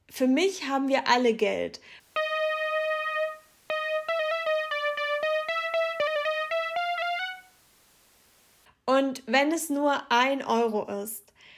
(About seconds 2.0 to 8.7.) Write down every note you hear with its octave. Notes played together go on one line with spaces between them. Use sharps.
D#5
D#5
E5
D#5
E5
D#5
D5
D5
D#5
E5
E5
D5
D#5
D5
D#5
E5
F5
E5
F5
F#5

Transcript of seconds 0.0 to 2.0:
für mich haben wir alle Geld.